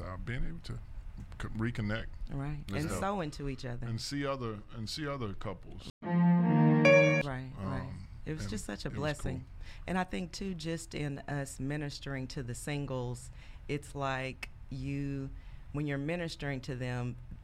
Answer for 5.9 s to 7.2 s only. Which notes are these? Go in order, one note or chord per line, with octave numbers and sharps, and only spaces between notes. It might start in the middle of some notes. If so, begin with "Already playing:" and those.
F3
D#3 A#3
C#5 D7